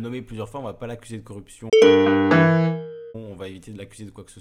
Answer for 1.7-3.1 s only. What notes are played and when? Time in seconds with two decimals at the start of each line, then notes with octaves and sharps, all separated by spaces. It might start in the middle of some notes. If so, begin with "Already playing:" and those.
1.73 A4
1.82 G2 A#4
2.06 G2
2.31 E3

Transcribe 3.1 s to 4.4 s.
on va éviter de l'accuser de quoi que ce